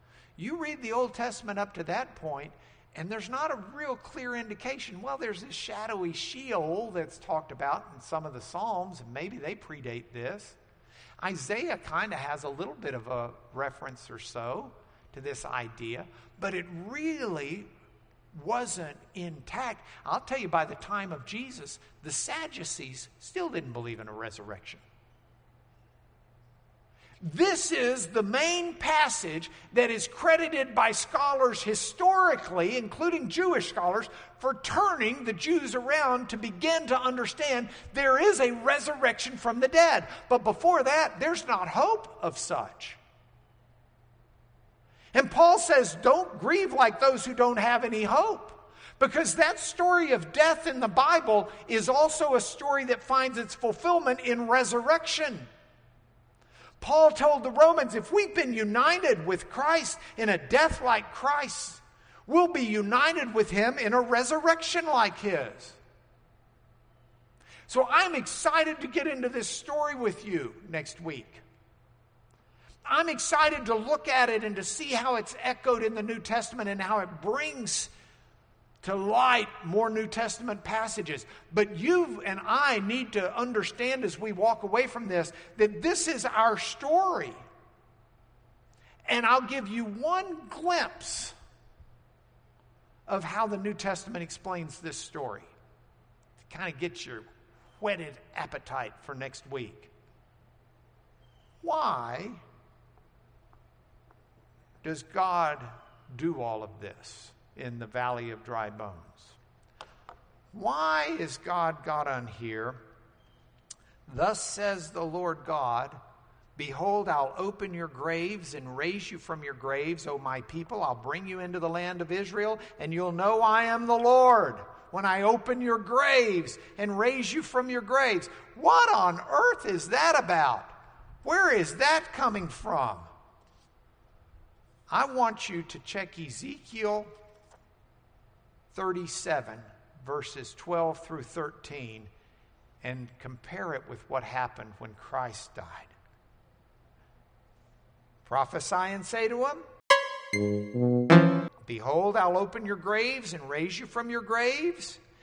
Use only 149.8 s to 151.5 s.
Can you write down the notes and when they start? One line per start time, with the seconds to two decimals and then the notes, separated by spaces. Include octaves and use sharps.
149.90 C#5 B5 C6
150.33 G#2 C7
150.74 B2
151.10 E3 F3 C#4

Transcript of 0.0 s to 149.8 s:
You read the Old Testament up to that point, and there's not a real clear indication. Well, there's this shadowy Sheol that's talked about in some of the Psalms, and maybe they predate this. Isaiah kind of has a little bit of a reference or so to this idea, but it really wasn't intact. I'll tell you, by the time of Jesus, the Sadducees still didn't believe in a resurrection. This is the main passage that is credited by scholars historically, including Jewish scholars, for turning the Jews around to begin to understand there is a resurrection from the dead. But before that, there's not hope of such. And Paul says, don't grieve like those who don't have any hope. Because that story of death in the Bible is also a story that finds its fulfillment in resurrection. Paul told the Romans if we've been united with Christ in a death like Christ, we'll be united with him in a resurrection like his. So I'm excited to get into this story with you next week. I'm excited to look at it and to see how it's echoed in the New Testament and how it brings to light more New Testament passages. But you and I need to understand as we walk away from this that this is our story. And I'll give you one glimpse of how the New Testament explains this story to kind of get your whetted appetite for next week. Why does God do all of this in the valley of dry bones? Why is God got on here? Thus says the Lord God Behold, I'll open your graves and raise you from your graves, O my people. I'll bring you into the land of Israel, and you'll know I am the Lord when I open your graves and raise you from your graves. What on earth is that about? Where is that coming from? I want you to check Ezekiel 37, verses 12 through 13, and compare it with what happened when Christ died. Prophesy and say to them,